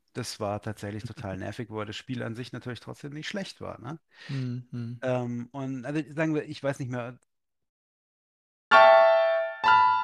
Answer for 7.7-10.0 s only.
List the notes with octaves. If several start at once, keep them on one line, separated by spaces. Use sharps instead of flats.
E5 G5 A5 C#6 F6 A6
A5 B5 F6